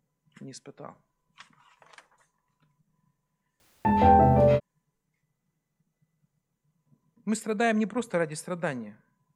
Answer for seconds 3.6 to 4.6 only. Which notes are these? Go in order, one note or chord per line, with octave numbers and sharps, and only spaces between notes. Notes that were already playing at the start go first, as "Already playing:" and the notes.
E1 A5
E2 G5
C3 E5
A3 D5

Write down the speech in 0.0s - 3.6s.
не испытал.